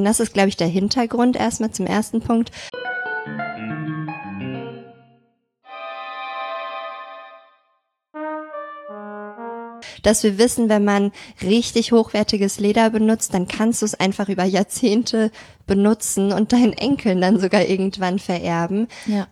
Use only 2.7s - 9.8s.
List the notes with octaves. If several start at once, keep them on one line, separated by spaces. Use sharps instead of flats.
B4
F#5
A4
D2
F5
A2
D#3
D#3
G#5
G2
C3
A#3
D5 E5 G5 C6 D#6 A6
D#4
D5
G#3
A#3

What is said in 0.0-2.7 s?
Und das ist, glaube ich, der Hintergrund erstmal zum ersten Punkt,